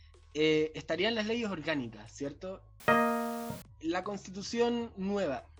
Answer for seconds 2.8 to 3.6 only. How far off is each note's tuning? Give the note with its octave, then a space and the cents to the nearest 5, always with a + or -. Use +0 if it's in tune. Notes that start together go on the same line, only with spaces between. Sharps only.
A#3 +0 D#5 +0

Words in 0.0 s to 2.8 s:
eh, estarían las leyes orgánicas, ¿cierto?